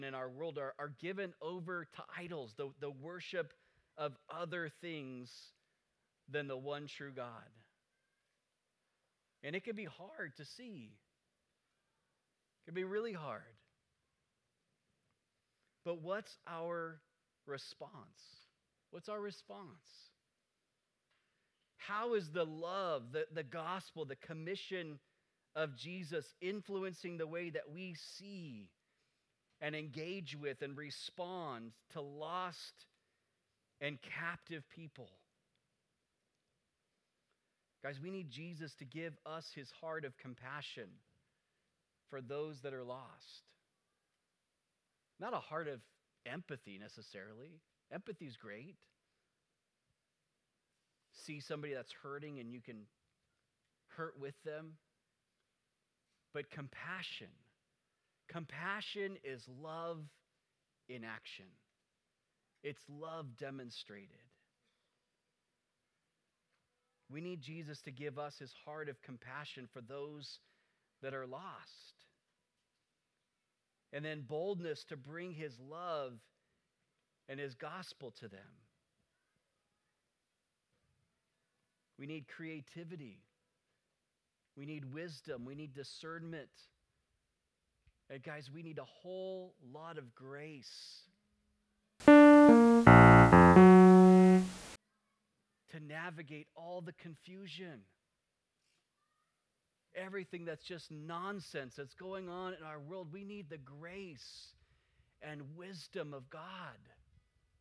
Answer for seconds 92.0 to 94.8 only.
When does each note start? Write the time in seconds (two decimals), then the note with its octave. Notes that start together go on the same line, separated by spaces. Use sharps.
92.08 D4
92.48 A#3
92.87 A#1
93.32 F2
93.56 F#3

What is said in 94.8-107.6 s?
to navigate all the confusion everything that's just nonsense that's going on in our world. We need the grace and wisdom of God